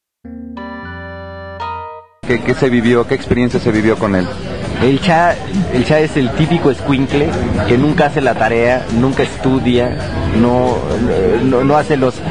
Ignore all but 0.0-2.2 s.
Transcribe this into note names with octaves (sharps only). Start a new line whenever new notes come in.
D#2 A#3 C4
G3 D5 B5
F2 F#6
A#4 D#5 B5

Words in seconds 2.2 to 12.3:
¿Qué, ¿Qué se vivió? ¿Qué experiencia se vivió con él? El Cha, el Cha es el típico escuincle que nunca hace la tarea, nunca estudia, no, no, no hace los,